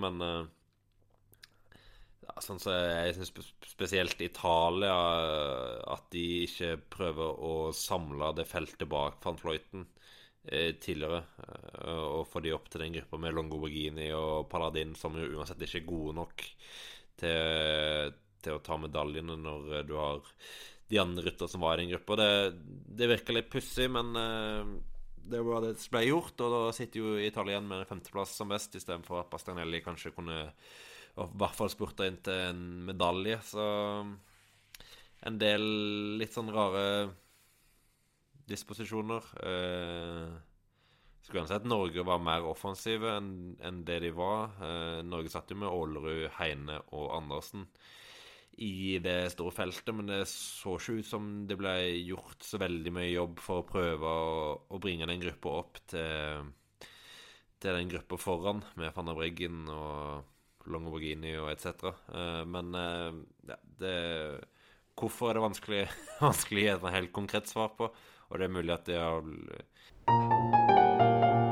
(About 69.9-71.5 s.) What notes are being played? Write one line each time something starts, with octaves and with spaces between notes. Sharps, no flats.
A#2 A#5
A5
A#2
G#5
G3 G5
F#5
A#2 F5
F5
A#2